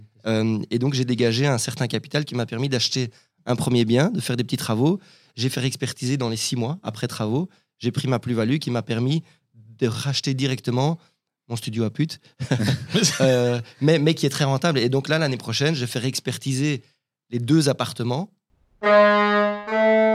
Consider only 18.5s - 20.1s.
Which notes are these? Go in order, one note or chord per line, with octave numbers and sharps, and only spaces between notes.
G#3
A3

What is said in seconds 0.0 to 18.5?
Euh, et donc, j'ai dégagé un certain capital qui m'a permis d'acheter un premier bien, de faire des petits travaux. J'ai fait expertiser dans les six mois après travaux. J'ai pris ma plus-value qui m'a permis de racheter directement mon studio à pute, Euh, mais, mais qui est très rentable. Et donc là, l'année prochaine, je vais faire expertiser les deux appartements